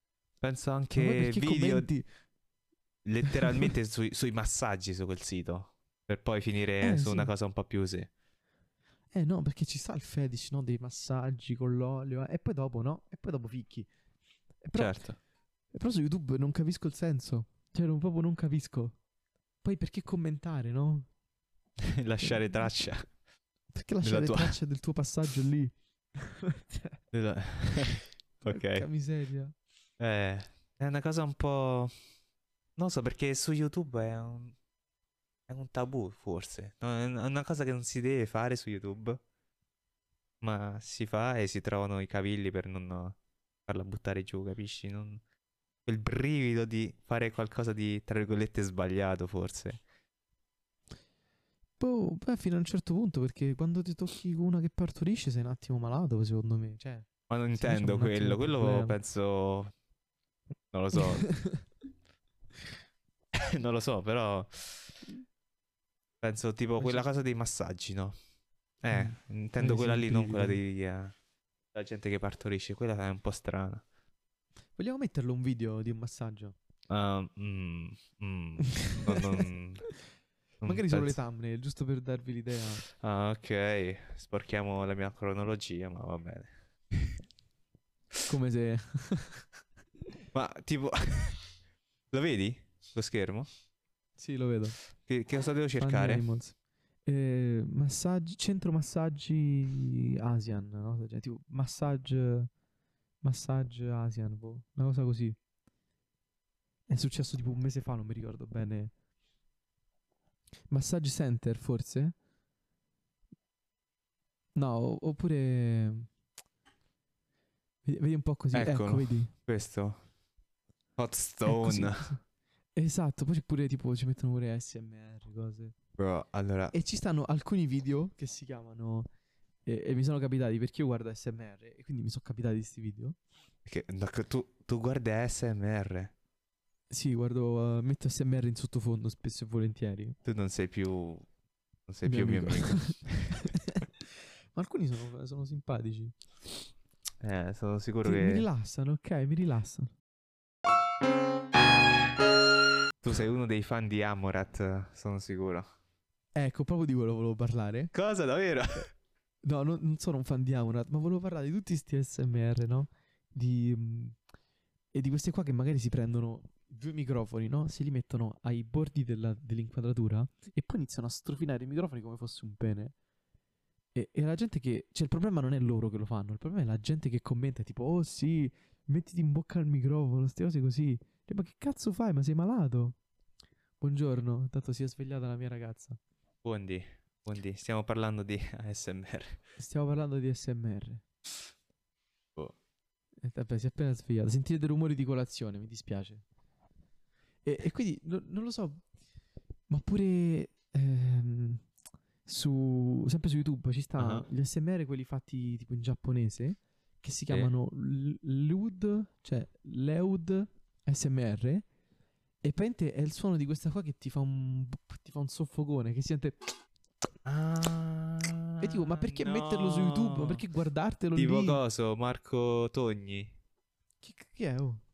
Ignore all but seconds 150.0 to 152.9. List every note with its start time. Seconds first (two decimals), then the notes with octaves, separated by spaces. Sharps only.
150.64 F5 C#6 E6
151.01 C#3 C4
151.54 D2 B2 G#5
152.19 C#3 G#4 D#5 F6